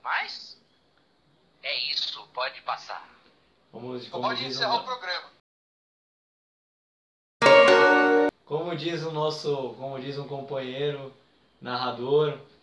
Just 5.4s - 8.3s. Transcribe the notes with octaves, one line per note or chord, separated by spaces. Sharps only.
A#3 C#5
D4 F#4 A#4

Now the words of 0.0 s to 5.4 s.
Mas é isso, pode passar. Como, como pode diz encerrar um, o programa.